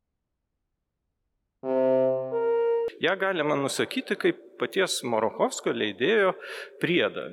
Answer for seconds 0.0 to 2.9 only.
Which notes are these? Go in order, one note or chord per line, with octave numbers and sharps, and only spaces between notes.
C3
A#4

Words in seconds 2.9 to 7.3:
Ja galima nusakyti kaip paties Morokovskio leidėjo priedą.